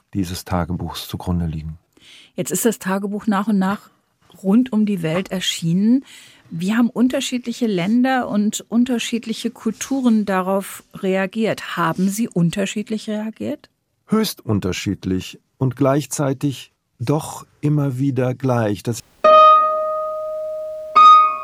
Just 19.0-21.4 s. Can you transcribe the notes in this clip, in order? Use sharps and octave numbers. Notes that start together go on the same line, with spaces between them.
D#5
C#6 D#6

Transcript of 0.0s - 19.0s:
dieses Tagebuchs zugrunde liegen. Jetzt ist das Tagebuch nach und nach rund um die Welt erschienen. Wie haben unterschiedliche Länder und unterschiedliche Kulturen darauf reagiert? Haben sie unterschiedlich reagiert? Höchst unterschiedlich und gleichzeitig doch immer wieder gleich. Das